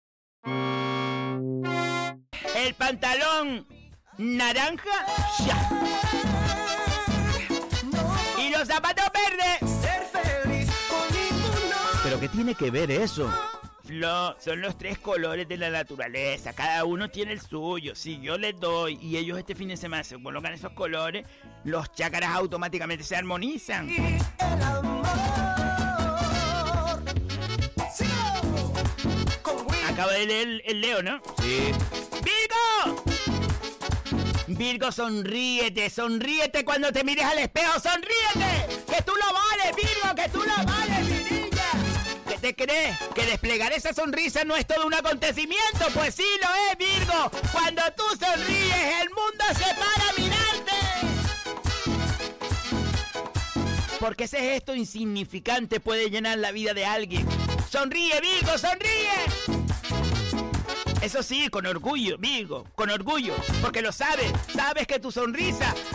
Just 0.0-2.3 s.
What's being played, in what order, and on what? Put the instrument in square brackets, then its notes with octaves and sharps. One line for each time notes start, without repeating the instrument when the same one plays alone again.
[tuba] C3 [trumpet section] G3 A#3 C#6
[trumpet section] C#4 F4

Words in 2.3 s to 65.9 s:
El pantalón naranja. Ya. Y los zapatos verdes. Ser feliz. ¿Pero qué tiene que ver eso? Flo, son los tres colores de la naturaleza. Cada uno tiene el suyo. Si yo les doy y ellos este fin de semana se colocan esos colores, los chácaras automáticamente se armonizan. El amor. Will. Acaba de leer el, el Leo, ¿no? Sí. ¡Virgo! Sonríete, sonríete cuando te mires al espejo, sonríete. Que tú lo vales, Virgo, que tú lo vales, mi niña. ¿Qué te crees? ¿Que desplegar esa sonrisa no es todo un acontecimiento? Pues sí lo es, Virgo. Cuando tú sonríes, el mundo se para a mirarte. Porque ese gesto insignificante puede llenar la vida de alguien. Sonríe, Virgo, sonríe. Eso sí, con orgullo, Virgo, con orgullo, porque lo sabes, sabes que tu sonrisa